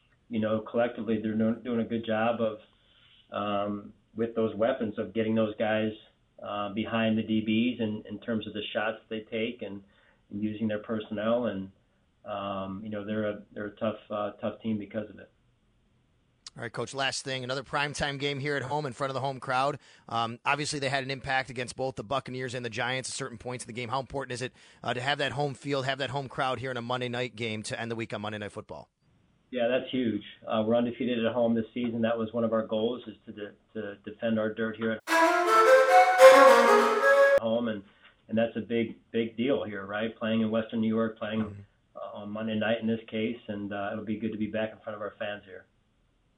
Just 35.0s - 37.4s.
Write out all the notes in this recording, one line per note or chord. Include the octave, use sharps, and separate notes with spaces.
E4
F4
A4
C5
F#5
C5
C#4
A#3
G#4
A4
C#5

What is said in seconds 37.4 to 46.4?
home, and and that's a big big deal here, right? Playing in Western New York, playing mm-hmm. uh, on Monday night in this case, and uh, it'll be good to be back in front of our fans here.